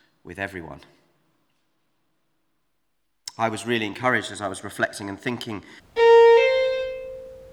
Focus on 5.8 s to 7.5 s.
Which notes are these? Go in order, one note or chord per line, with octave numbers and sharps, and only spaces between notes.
A#4
C5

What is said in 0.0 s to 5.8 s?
with everyone. I was really encouraged as I was reflecting and thinking